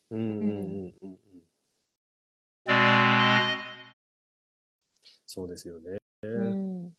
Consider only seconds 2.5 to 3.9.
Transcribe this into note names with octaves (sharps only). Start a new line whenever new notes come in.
B2 G#3 C4 D5
D#5